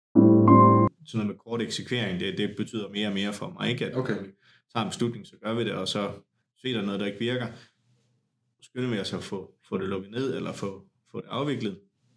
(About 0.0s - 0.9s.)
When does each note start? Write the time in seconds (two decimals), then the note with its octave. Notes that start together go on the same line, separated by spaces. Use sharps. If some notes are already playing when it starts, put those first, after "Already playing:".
0.15 A2 G3 C4 E4
0.48 A2 G3 C4 E4 C6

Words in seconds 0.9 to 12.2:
sådan noget med kort eksekvering, det, det betyder mere og mere for mig, ikke? At Okay. vi tager en beslutning, så gør vi det, og så ser der noget, der ikke virker, skynder vi os at få, få det lukket ned, eller få, få det afviklet.